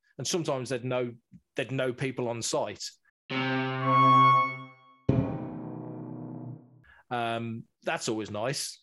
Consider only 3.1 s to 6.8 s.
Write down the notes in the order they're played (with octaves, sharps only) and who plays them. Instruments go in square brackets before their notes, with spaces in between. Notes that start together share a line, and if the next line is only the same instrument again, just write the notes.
[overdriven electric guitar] C3
[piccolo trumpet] C#6
[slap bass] B2 D#3 E3 A3